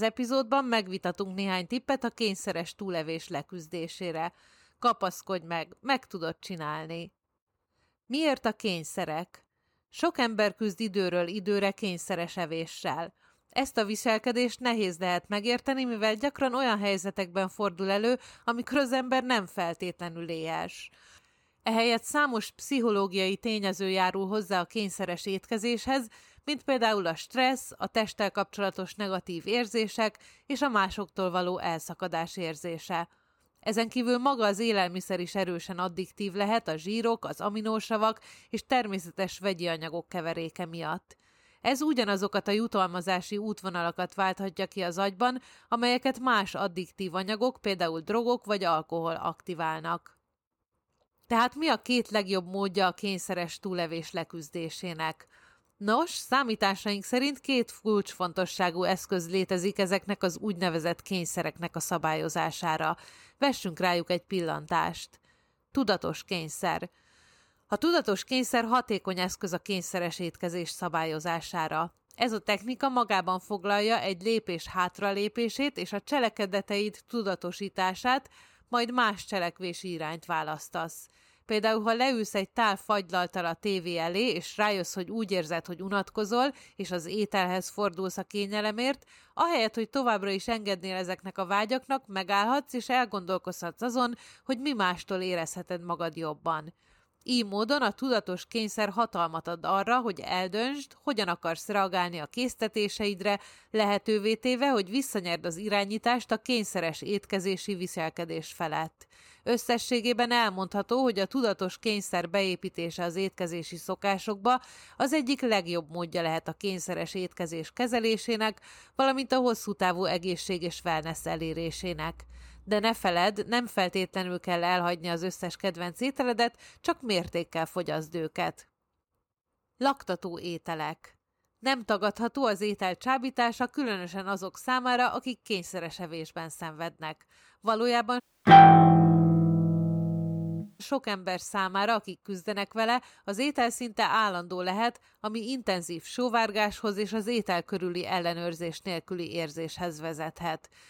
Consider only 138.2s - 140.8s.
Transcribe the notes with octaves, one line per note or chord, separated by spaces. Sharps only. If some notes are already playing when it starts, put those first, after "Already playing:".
G#2 E3 F#4 G5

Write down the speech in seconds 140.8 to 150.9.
sok ember számára, akik küzdenek vele, az étel szinte állandó lehet, ami intenzív sóvárgáshoz és az étel körüli ellenőrzés nélküli érzéshez vezethet.